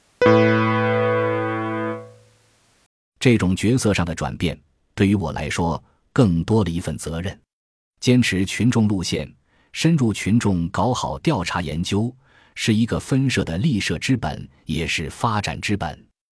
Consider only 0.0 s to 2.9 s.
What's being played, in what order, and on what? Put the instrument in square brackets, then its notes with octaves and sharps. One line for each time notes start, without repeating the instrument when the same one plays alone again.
[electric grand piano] A2 B4